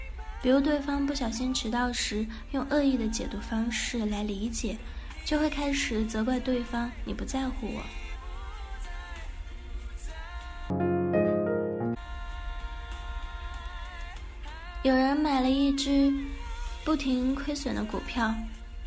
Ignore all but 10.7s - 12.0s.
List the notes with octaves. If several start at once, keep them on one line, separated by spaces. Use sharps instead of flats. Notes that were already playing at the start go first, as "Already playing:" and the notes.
Already playing: F#2 C#3 F3 D#4
F4
G#2 F3 G#3 D#5
D#5
A#4
A#2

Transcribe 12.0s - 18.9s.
有人买了一只不停亏损的股票，